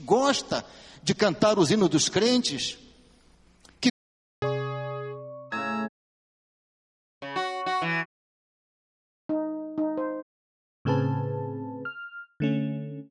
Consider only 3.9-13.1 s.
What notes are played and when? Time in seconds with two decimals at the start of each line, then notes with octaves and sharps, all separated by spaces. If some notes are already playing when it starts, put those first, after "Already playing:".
4.42 C3 G#4 D5 C#6
5.52 A2 C#3 A#5 E6 G#6
7.22 C#3
7.36 F#4
7.66 F#4
7.82 E3
9.29 D#4
9.78 D#4
9.98 C5
10.85 A2 C#3 C4 G#4 B4 A5
11.85 F6
12.40 D3 A3 C#4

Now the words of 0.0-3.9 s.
gosta de cantar os hinos dos crentes, que